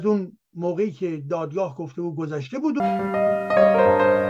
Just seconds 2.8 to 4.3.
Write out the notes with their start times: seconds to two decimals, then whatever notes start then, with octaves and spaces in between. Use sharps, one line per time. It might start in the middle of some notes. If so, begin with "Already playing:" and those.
Already playing: G3 F5
2.99 G3
3.14 D#5
3.27 G3
3.50 D#5
3.57 G3 C#5
3.74 A#4
3.78 C5
3.85 G2
4.00 C5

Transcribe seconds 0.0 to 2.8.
اون موقعی که دادگاه گفته و گذشته بود و